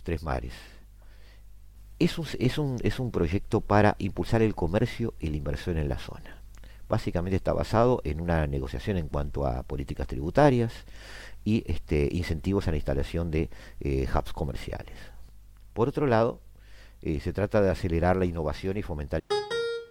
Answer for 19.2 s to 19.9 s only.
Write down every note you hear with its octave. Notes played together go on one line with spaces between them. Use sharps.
G#4
A#4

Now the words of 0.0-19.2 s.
tres mares, es un, es, un, es un proyecto para impulsar el comercio y la inversión en la zona. Básicamente está basado en una negociación en cuanto a políticas tributarias y este, incentivos a la instalación de eh, hubs comerciales. Por otro lado, eh, se trata de acelerar la innovación y fomentar